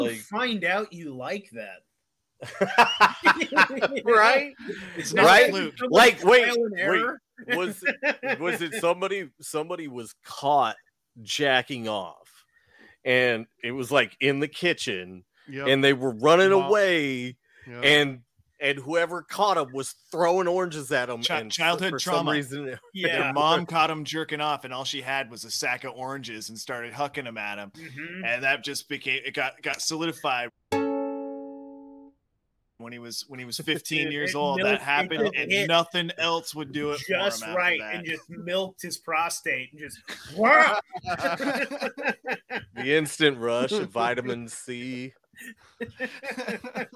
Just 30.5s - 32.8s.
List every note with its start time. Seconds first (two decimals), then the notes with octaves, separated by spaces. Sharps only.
30.72 C#4 A4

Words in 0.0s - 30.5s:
Like, find out you like that? right? It's not Right? flute. Like, wait, wait. Was it, was it somebody? Somebody was caught jacking off, and it was like in the kitchen, Yep. and they were running Mom. away, yep. and and whoever caught him was throwing oranges at him. Chi- and childhood for trauma. some reason, Yeah. Their mom caught him jerking off, and all she had was a sack of oranges, and started hucking them at him. Mhm. And that just became it got got solidified